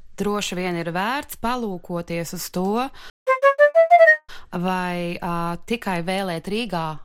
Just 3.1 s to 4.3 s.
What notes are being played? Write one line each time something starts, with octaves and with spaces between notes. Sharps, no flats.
C5
C#5
D5
E5
F5
E5
D#5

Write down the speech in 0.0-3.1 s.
droši vien ir vērts palūkoties uz to,